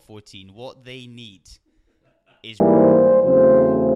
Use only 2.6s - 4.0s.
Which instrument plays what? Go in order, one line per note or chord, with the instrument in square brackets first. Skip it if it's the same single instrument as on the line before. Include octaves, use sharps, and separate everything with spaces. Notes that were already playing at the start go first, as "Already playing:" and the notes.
Already playing: [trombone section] G#2 E3 G3 A#3
C5
E2 C#3 F#3 A3 C4 C5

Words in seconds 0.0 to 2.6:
14, what they need is